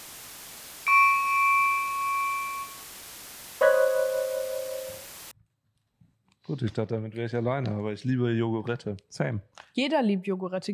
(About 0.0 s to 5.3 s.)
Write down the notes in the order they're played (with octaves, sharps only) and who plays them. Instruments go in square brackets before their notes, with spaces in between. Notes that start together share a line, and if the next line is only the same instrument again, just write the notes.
[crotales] C#6 D7
[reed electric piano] C5 C#5 D#5 B5 F#6 G#6